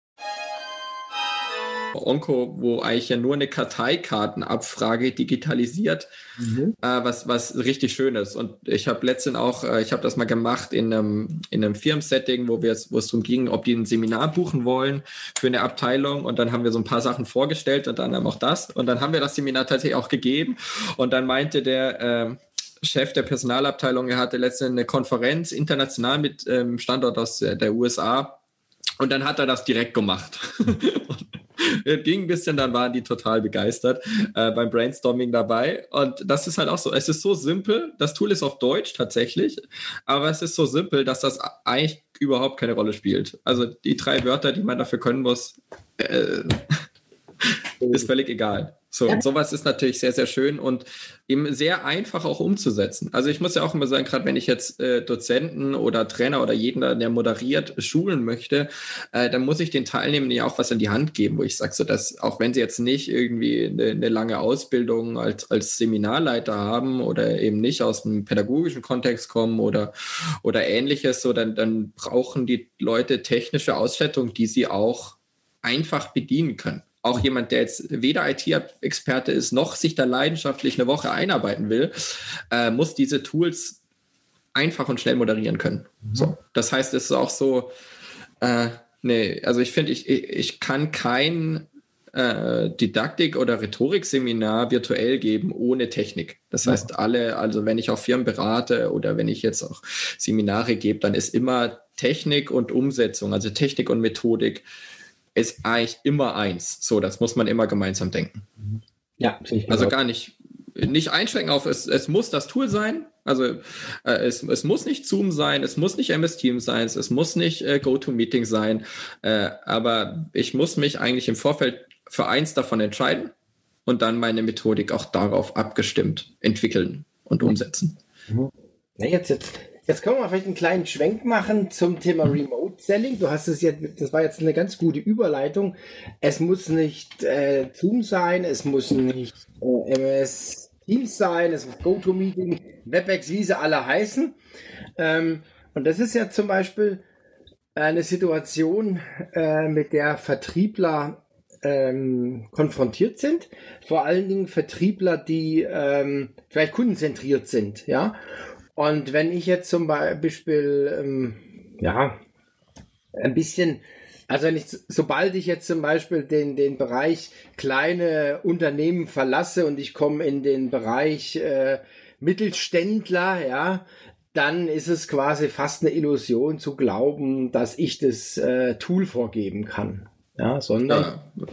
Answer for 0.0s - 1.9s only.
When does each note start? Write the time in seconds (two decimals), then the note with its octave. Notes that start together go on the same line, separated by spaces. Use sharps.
0.20 D#5 F5 G#5
0.59 C6 G6
1.12 G#5 A#5 B5 D#6 E6 G6
1.50 A3 B4 B5 A6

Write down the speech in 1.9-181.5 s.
Onco, wo eigentlich ja nur eine Karteikartenabfrage digitalisiert, mhm. äh, was, was richtig schön ist. Und ich habe letztens auch, äh, ich habe das mal gemacht in einem, in einem Firmensetting, wo wir wo es darum ging, ob die ein Seminar buchen wollen für eine Abteilung. Und dann haben wir so ein paar Sachen vorgestellt und dann haben auch das. Und dann haben wir das Seminar tatsächlich auch gegeben. Und dann meinte der, äh, Chef der Personalabteilung. Er hatte letztens eine Konferenz international mit ähm, Standort aus der, USA. Und dann hat er das direkt gemacht. ging ein bisschen, dann waren die total begeistert äh, beim Brainstorming dabei. Und das ist halt auch so. Es ist so simpel. Das Tool ist auf Deutsch tatsächlich, aber es ist so simpel, dass das eigentlich überhaupt keine Rolle spielt. Also die drei Wörter, die man dafür können muss, äh, ist völlig egal. So, ja. und sowas ist natürlich sehr, sehr schön und eben sehr einfach auch umzusetzen. Also ich muss ja auch immer sagen, gerade wenn ich jetzt äh, Dozenten oder Trainer oder jeden, der moderiert, schulen möchte, äh, dann muss ich den Teilnehmern ja auch was in die Hand geben, wo ich sage, so dass auch wenn sie jetzt nicht irgendwie eine, eine lange Ausbildung als, als Seminarleiter haben oder eben nicht aus einem pädagogischen Kontext kommen oder, oder ähnliches, so dann, dann brauchen die Leute technische Ausstattung, die sie auch einfach bedienen können. Auch jemand, der jetzt weder IT-Experte ist, noch sich da leidenschaftlich eine Woche einarbeiten will, äh, muss diese Tools einfach und schnell moderieren können. Mhm. So, das heißt, es ist auch so, äh, nee, also ich finde, ich, ich kann kein äh, Didaktik- oder Rhetorikseminar virtuell geben ohne Technik. Das ja. heißt, alle, also wenn ich auch Firmen berate oder wenn ich jetzt auch Seminare gebe, dann ist immer Technik und Umsetzung, also Technik und Methodik, ist eigentlich immer eins. So, das muss man immer gemeinsam denken. Ja, also gar nicht, nicht einschränken auf, es, es muss das Tool sein. Also äh, es, es muss nicht Zoom sein, es muss nicht MS Teams sein, es muss nicht äh, GoToMeeting sein, äh, aber ich muss mich eigentlich im Vorfeld für eins davon entscheiden und dann meine Methodik auch darauf abgestimmt entwickeln und umsetzen. Mhm. Ja, jetzt, jetzt, jetzt können wir vielleicht einen kleinen Schwenk machen zum Thema Remote Selling. Du hast es jetzt, das war jetzt eine ganz gute Überleitung. Es muss nicht äh, Zoom sein, es muss nicht äh, MS Teams sein, es muss GoToMeeting, WebEx, wie sie alle heißen. Ähm, und das ist ja zum Beispiel eine Situation, äh, mit der Vertriebler ähm, konfrontiert sind. Vor allen Dingen Vertriebler, die ähm, vielleicht kundenzentriert sind, ja. Und wenn ich jetzt zum Beispiel, ähm, ja, ein bisschen, also wenn ich, sobald ich jetzt zum Beispiel den, den Bereich kleine Unternehmen verlasse und ich komme in den Bereich äh, Mittelständler, ja, dann ist es quasi fast eine Illusion zu glauben, dass ich das äh, Tool vorgeben kann. Ja, sondern ja.